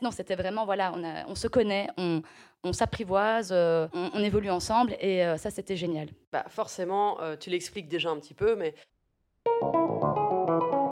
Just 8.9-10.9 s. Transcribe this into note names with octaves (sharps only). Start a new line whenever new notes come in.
A#4
C#2
E4
A1
D2
G#4
F#3
E3
B4
C#4